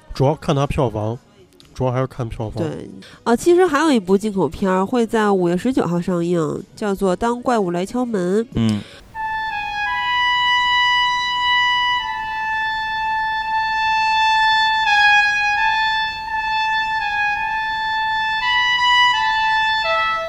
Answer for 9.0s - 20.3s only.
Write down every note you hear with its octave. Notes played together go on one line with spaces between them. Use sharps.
A5
G#5
B5
A5
A5
G#5
G#5
A5
A5
G#5
A5
B5
B5
A5
E5